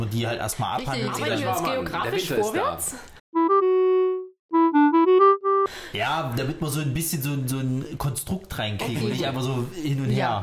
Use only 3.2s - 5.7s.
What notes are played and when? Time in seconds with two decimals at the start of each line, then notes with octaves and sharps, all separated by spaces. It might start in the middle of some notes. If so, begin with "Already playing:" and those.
3.36 E4
3.49 G4
3.61 F#4
4.54 E4
4.74 D4
4.93 E4
5.07 F#4
5.20 G4
5.44 G4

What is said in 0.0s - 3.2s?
man die halt erstmal abhandelt. jetzt geografisch vorwärts?